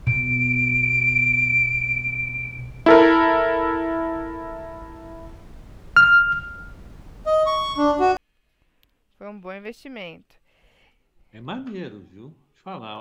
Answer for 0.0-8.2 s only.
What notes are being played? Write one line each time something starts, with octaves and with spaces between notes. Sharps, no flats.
B2 D7
E4 A4 A#4
F6
D#5
C#6
D4
F#4